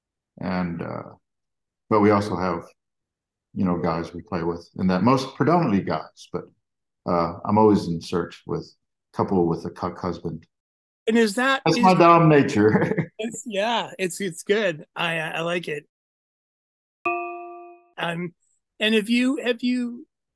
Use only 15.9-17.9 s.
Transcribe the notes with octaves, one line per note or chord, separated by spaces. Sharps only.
F4 F5 D6 D#7 E7